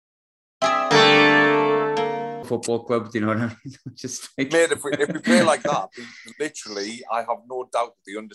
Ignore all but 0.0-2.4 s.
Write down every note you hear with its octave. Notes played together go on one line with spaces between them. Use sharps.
C4 G#4 D5 E5
D3 G3 A3 A#3 A4
A#3